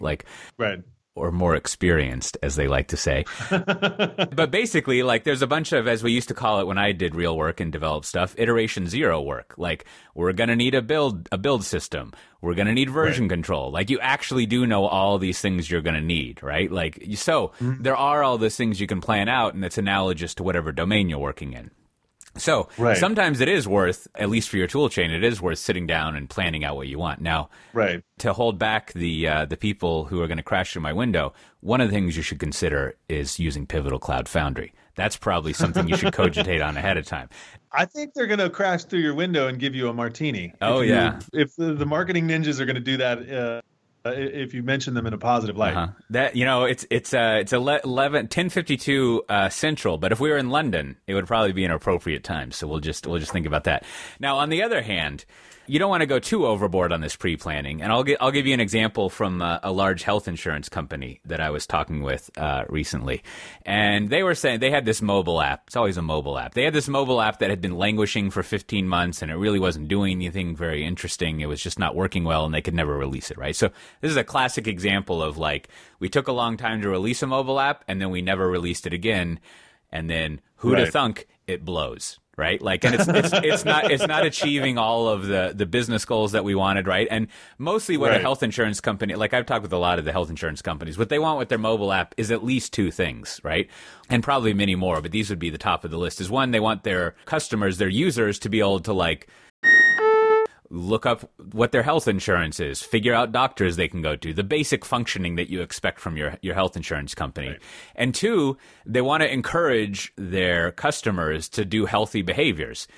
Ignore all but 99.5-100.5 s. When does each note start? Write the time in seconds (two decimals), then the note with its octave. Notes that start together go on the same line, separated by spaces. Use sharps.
99.65 A#6
100.01 A4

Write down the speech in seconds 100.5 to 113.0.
look up what their health insurance is, figure out doctors they can go to, the basic functioning that you expect from your, your health insurance company. Right. And two, they want to encourage their customers to do healthy behaviors.